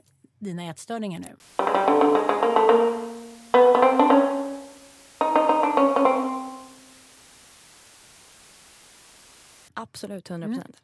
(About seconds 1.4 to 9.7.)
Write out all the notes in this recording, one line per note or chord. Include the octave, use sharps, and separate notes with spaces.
G3
G#3
G3
D3
D3
G#3
G#3
A#3
A3
A#3
B3
B3
C4
D4
C#4
D#4
D#4
D#4
D4
C#4
C#4
C4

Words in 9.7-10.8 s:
Absolut, 100 procent.